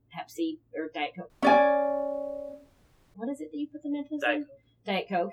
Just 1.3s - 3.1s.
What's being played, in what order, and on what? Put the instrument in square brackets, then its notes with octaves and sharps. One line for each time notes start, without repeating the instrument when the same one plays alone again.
[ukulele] C#4 D5 G#5